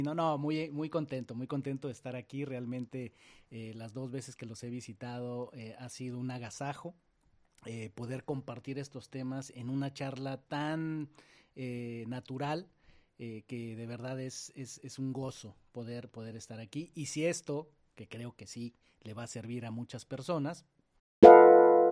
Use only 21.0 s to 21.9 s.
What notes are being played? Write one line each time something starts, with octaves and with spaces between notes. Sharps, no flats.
F4 A4 B4 D#5 F5 F#5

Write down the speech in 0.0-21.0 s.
No, no, muy, muy contento, muy contento de estar aquí. Realmente eh, las dos veces que los he visitado eh, ha sido un agasajo. Eh, poder compartir estos temas en una charla tan natural que de verdad es, es, es un gozo poder, poder estar aquí. Y si esto, que creo que sí, le va a servir a muchas personas,